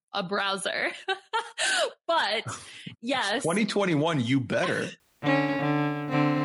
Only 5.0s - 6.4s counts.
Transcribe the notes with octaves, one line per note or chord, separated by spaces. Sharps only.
D3 C#4
D3
D3 C4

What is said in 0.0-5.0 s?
a browser. but yes. 2021, you better.